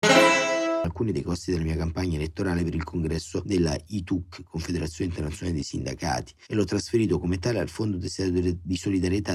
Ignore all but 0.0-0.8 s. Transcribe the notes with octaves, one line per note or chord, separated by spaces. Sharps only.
G#3
C4
E4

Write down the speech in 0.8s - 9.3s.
alcuni dei costi della mia campagna elettorale per il congresso della ITUC, Confederazione Internazionale dei Sindacati, e l'ho trasferito come tale al Fondo di solidarietà